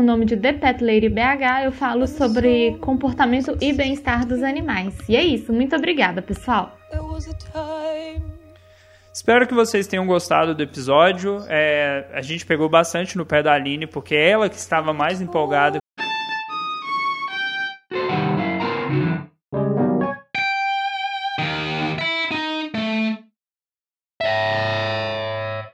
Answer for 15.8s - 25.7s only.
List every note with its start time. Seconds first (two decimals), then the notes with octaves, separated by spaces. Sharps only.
15.98 A5
16.50 D#6
16.85 C#6
17.30 G5
17.91 F#4 A4 C5
18.09 C2 D#3 G3 G4 B4 F#5
18.36 F#2 E4 F5
18.60 B3 C4 F4 A#4 F#5 A#5
18.89 C#3 D#4 E4 F#4
19.01 F#2 D3 E3
19.53 C#3 G3 G#3 G#4
19.77 B2 D#3 F#3 G3 A#3 B3
20.01 C#5 G#5
20.35 G5
21.39 D#2 D#3
21.99 E5 B5
22.31 D#4
22.75 A3
24.21 C#5 E5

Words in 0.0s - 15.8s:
nome de The Pet Lady BH. Eu falo sobre comportamento e bem-estar dos animais. E é isso. Muito obrigada, pessoal. Espero que vocês tenham gostado do episódio. É, a gente pegou bastante no pé da Aline, porque é ela que estava mais empolgada